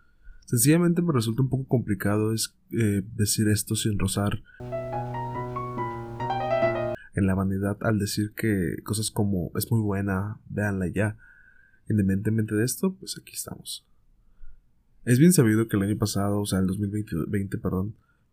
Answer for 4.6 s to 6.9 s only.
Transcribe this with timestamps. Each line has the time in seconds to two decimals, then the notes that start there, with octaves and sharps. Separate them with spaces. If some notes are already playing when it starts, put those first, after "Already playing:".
Already playing: B2
4.72 E5
4.92 B2 G#5
5.14 A#5
5.35 B2 B5
5.56 C#6
5.77 A#2 B5
6.19 B2 A#5
6.30 G5
6.40 D#5
6.51 E5
6.62 A#2 E5
6.75 D#5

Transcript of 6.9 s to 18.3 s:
en la vanidad al decir que cosas como es muy buena, véanla ya. Independientemente de esto, pues aquí estamos. Es bien sabido que el año pasado, o sea, el 2020, perdón,